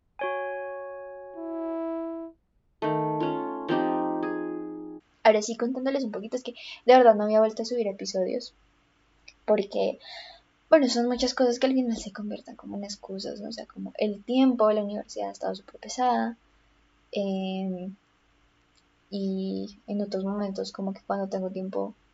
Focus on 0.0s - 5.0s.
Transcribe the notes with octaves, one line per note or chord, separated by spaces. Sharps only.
F#4 C#5 G#5
E4
D#3 A3
C#4 F4
F3 C4 D#4 G4
G#4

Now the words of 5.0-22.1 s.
Ahora sí, contándoles un poquito, es que de verdad no había vuelto a subir episodios. Porque, bueno, son muchas cosas que al final se convierten como en excusas, ¿no? O sea, como el tiempo, la universidad ha estado súper pesada. Em, y en otros momentos, como que cuando tengo tiempo,